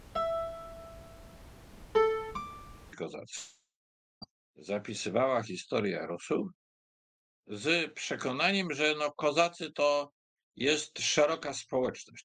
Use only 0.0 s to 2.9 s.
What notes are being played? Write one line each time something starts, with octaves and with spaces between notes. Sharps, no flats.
E5
A4
D6